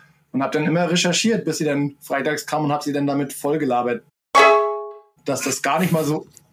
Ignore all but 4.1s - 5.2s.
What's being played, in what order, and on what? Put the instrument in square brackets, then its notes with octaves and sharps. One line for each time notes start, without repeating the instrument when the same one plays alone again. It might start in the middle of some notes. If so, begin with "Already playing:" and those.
[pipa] G#4 E5 G#5 C#6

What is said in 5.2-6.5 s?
dass das gar nicht mal so